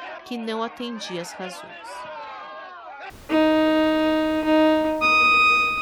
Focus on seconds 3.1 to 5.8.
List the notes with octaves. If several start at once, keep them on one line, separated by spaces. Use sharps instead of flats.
D#4
D#4
D#6